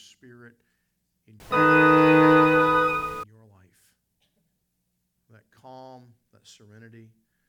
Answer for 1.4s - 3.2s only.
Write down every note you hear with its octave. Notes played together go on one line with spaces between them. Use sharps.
D#3 A4 B4 D#6